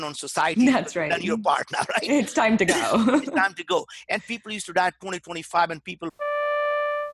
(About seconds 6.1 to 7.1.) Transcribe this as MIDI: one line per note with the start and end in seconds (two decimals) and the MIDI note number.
6.21 7.10 74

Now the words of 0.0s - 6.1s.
on society. That's right. And your partner, right? It's time to go. it's time to go. And people used to die at 20, 25, and people